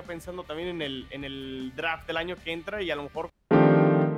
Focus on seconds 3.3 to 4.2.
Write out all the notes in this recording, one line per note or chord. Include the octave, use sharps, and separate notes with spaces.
D#3 F3 A3 C4 D4 G4